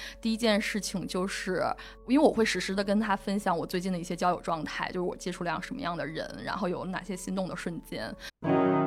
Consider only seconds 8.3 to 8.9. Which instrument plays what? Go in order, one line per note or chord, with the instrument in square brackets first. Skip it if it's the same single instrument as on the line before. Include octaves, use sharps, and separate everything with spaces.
[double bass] D#3 [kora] F#3 C#4 E4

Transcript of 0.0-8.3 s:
第一件事情就是，因为我会实时的跟他分享我最近的一些交友状态，就是我接触了什么样的人，然后有哪些心动的瞬间，